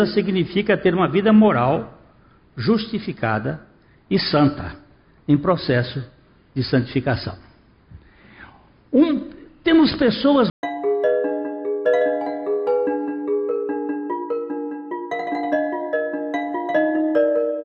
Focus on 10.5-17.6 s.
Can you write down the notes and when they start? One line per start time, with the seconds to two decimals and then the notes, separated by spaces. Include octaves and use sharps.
10.63 D4 F5
10.84 G#4
11.04 B4 D#5
11.24 D4
11.45 D4
11.65 G#4
11.85 B4 D#5
11.93 F5
12.01 D4 D#5
12.21 G#5
12.26 D4 F#5
12.46 G#4
12.67 B4 G#5
12.87 D4
13.08 D4
13.28 G#4
13.49 A#4
13.69 D4
13.89 D4
14.10 F4
14.30 A#4
14.50 D4
14.71 D4
14.91 F4
15.11 A#4 F5
15.19 F#5
15.27 F5
15.32 D4 F#5
15.43 F5
15.52 D4 D#5
15.73 F4
15.93 A#4 D#5
16.13 D4
16.34 D4 F5
16.54 F4
16.69 F5
16.75 D#4 D#5
16.95 D#4
17.15 A#4 D5
17.35 A#4